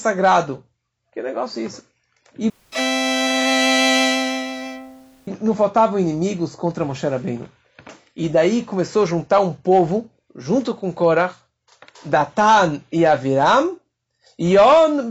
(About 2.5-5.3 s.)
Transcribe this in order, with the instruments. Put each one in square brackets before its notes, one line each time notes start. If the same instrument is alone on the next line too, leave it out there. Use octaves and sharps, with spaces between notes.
[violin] C4 E5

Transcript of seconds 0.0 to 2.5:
sagrado. Que negócio é isso? E